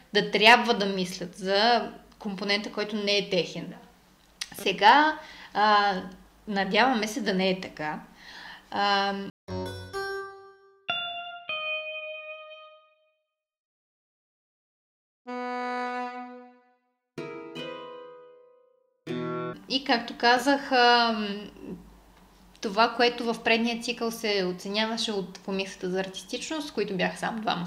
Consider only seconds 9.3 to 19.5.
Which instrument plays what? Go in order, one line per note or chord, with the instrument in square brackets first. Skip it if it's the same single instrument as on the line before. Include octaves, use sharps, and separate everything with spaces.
[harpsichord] F#2
B4
G4
[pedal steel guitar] F5
D#5
[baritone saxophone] B3
[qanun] E4 G#4 A#4 E5
B4 C5 D#5 B5
B2 E3